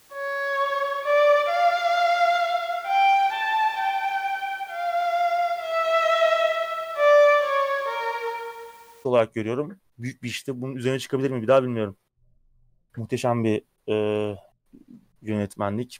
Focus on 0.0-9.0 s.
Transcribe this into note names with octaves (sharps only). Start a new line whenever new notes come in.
C#5
D5
F5
G5
A5
G5
F5
E5
D5
C#5
A#4